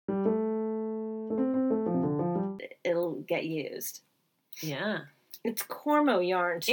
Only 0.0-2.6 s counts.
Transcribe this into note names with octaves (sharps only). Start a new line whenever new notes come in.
G3
A3
A3
C4
C4
A3
F3
C3
D3
F3
G3